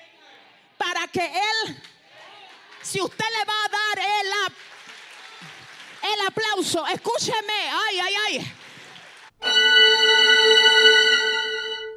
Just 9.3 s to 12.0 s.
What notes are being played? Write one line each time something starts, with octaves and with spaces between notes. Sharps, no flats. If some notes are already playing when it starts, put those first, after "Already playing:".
A4 F#6 B6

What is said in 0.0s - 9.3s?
para que Él, si usted le va a dar el, el aplauso, escúcheme, ay, ay, ay,